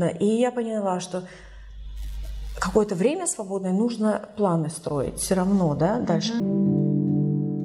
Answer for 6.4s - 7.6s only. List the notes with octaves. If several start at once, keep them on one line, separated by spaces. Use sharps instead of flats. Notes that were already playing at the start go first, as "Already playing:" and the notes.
Already playing: D3 G3 E4
D3
D3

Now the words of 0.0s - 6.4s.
И я поняла, что какое-то время свободное нужно планы строить все равно, да, дальше mm-hmm.